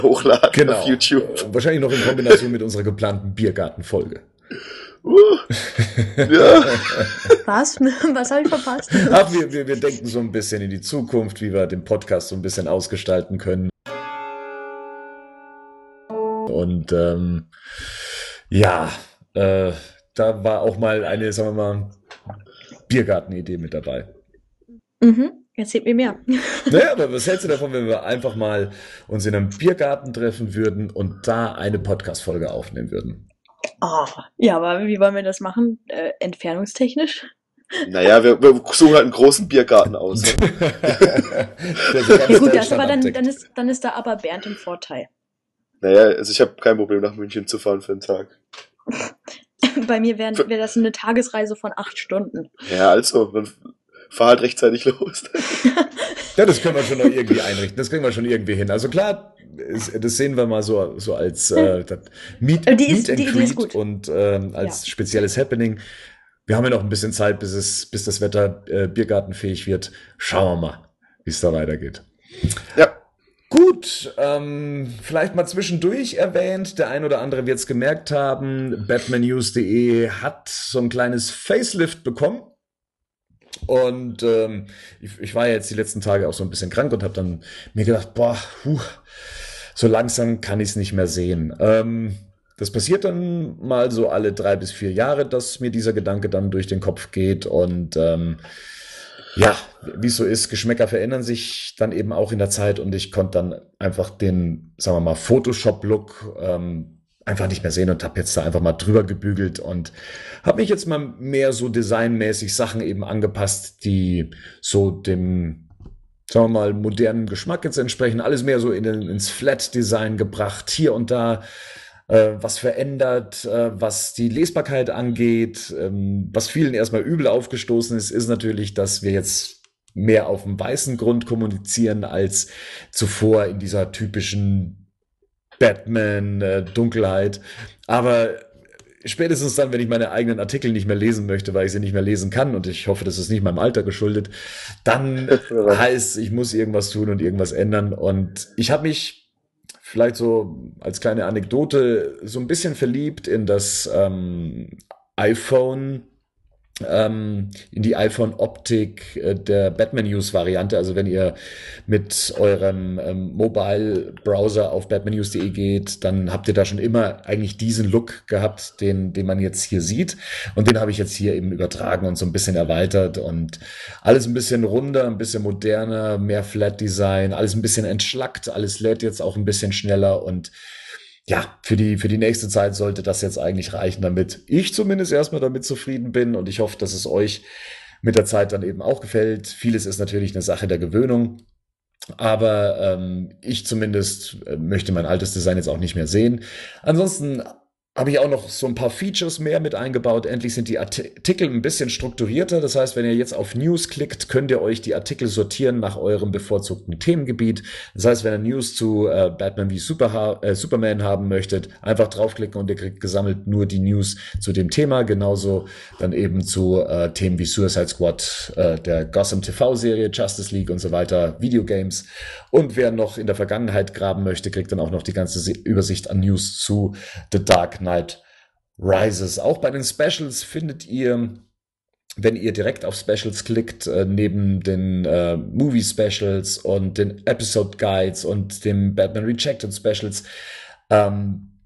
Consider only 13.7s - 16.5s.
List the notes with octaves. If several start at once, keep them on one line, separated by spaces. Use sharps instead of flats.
C#4 D4 G#4
A3